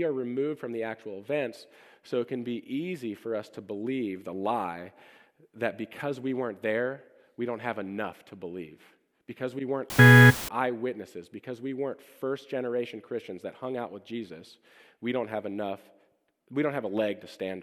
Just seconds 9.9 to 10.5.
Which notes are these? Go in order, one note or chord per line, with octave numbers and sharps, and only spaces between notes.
B2 G#4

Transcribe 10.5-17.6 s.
eyewitnesses, because we weren't first generation Christians that hung out with Jesus, we don't have enough, we don't have a leg to stand